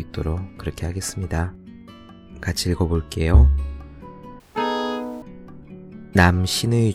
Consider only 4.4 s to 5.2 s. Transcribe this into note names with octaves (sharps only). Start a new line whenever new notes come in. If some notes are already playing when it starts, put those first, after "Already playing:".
B3 D#4 G#4 A4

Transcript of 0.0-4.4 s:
있도록 그렇게 하겠습니다. 같이 읽어볼게요.